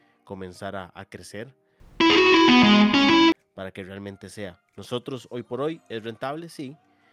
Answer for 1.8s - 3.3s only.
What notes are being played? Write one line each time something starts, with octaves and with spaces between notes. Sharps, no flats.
E4
G#4
F#4
E4
B3
G#3
C#4
E4